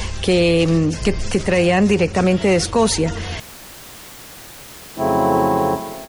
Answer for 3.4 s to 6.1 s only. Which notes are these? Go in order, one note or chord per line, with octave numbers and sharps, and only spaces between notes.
F2 C#3 F#3 A3 C4 E4